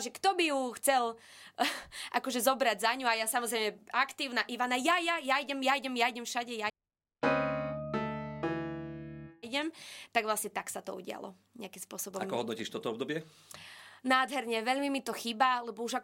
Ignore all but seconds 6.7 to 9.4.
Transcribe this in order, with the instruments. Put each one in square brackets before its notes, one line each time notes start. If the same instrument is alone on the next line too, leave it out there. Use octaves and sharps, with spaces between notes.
[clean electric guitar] D2 D#5 [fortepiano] C4 C#4 B4
[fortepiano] A3
E3